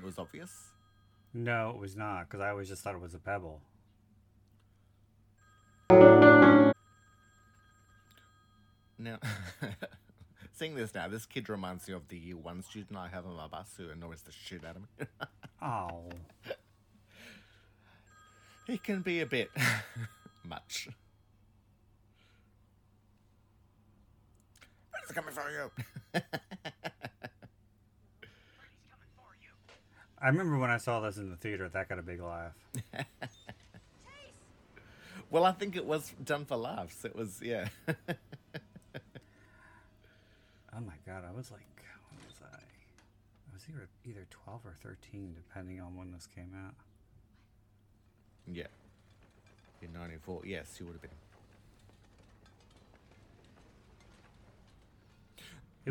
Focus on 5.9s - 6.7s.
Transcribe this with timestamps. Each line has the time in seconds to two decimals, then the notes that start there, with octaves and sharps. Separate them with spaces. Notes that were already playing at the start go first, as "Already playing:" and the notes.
Already playing: A2 F#3
6.01 D4
6.22 D4
6.42 C#4